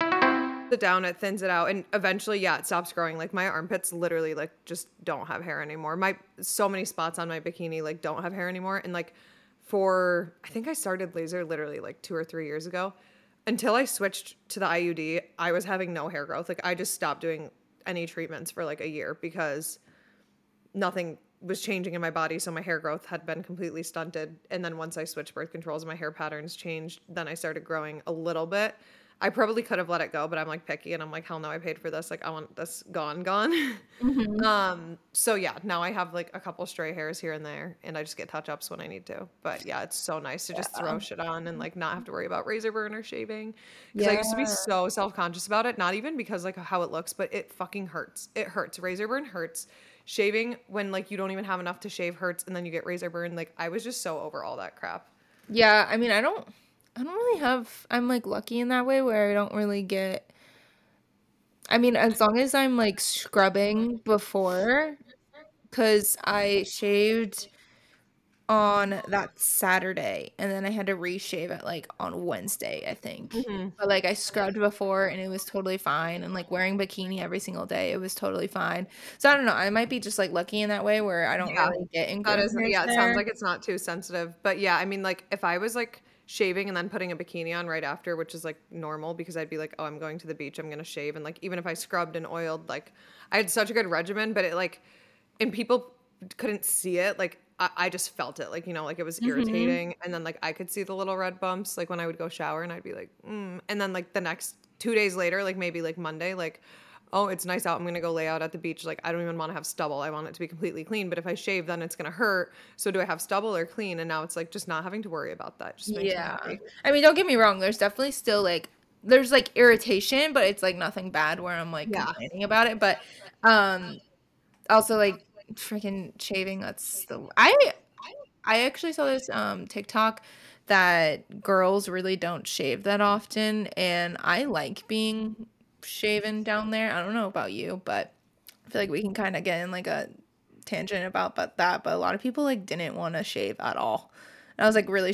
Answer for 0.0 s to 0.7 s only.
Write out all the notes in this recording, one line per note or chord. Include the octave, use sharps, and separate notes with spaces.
E4
F#4
C4 E4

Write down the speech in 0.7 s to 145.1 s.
it down, it thins it out, and eventually, yeah, it stops growing. Like my armpits literally like just don't have hair anymore. My so many spots on my bikini like don't have hair anymore. And like for I think I started laser literally like two or three years ago. Until I switched to the IUD, I was having no hair growth. Like I just stopped doing any treatments for like a year because nothing was changing in my body so my hair growth had been completely stunted and then once i switched birth controls my hair patterns changed then i started growing a little bit I probably could have let it go, but I'm like picky and I'm like, hell no, I paid for this. Like I want this gone, gone. Mhm. um, so yeah, now I have like a couple stray hairs here and there, and I just get touch ups when I need to. But yeah, it's so nice to just throw shit on and like not have to worry about razor burn or shaving. Because I used to be so self conscious about it, not even because like how it looks, but it fucking hurts. It hurts. Razor burn hurts. Shaving when like you don't even have enough to shave hurts, and then you get razor burn. Like I was just so over all that crap. Yeah, I mean, I don't I don't really have I'm like lucky in that way where I don't really get I mean, as long as I'm like scrubbing before cuz I shaved on that Saturday and then I had to reshave it like on Wednesday, I think. Mhm. But like I scrubbed before and it was totally fine and like wearing bikini every single day, it was totally fine. So I don't know, I might be just like lucky in that way where I don't Yeah. really get That ingrown is, yeah, it sounds like it's not too sensitive. But yeah, I mean, like if I was like shaving and then putting a bikini on right after, which is like normal because I'd be like, oh, I'm going to the beach, I'm gonna shave, and like even if I scrubbed and oiled, like I had such a good regimen, but it like, and people couldn't see it, like I, I just felt it, like you know, like it was Mhm. irritating, and then like I could see the little red bumps, like when I would go shower, and I'd be like, mm. and then like the next two days later, like maybe like Monday, like oh, it's nice out. I'm gonna go lay out at the beach. Like I don't even want to have stubble. I want it to be completely clean. But if I shave, then it's gonna hurt. So do I have stubble or clean? And now it's like just not having to worry about that. Yeah. me. I mean, don't get me wrong. There's definitely still like there's like irritation, but it's like nothing bad where I'm like Yeah. complaining about it. But um, also like freaking shaving. That's the I I actually saw this um TikTok that girls really don't shave that often, and I like being shaven down there. I don't know about you, but I feel like we can kind of get in like a tangent about but that. But a lot of people like didn't want to shave at all. And I was like really